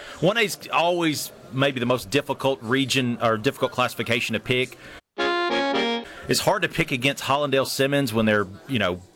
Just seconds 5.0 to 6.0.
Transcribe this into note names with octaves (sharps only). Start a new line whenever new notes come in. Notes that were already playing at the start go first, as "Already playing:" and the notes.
G#3 C#4 F4
F3 A#3 C#4
C#3 G3 A#3